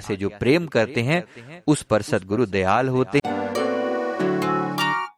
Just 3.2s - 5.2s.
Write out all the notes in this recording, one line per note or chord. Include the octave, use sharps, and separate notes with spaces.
G2 G3 A#3 B3 D4 F#5
A2 C4 F#4 A4 A#4 D5
D3 F#3 E4
C4 G#5
F#4 A#5 D6 F6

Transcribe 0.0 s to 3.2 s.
से जो प्रेम करते हैं, उस पर सदगुरु दयाल होते